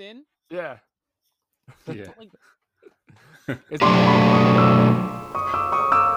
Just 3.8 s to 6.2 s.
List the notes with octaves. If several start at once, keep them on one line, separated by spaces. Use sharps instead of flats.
B2 F#3 A3 D4 G4 C6 D6
B5 C#6
C#6 D#6
D6 E6
C#6 D#6
D6 E6
C#6 D#6
D6 E6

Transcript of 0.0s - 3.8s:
in. yeah. yeah. Like, Is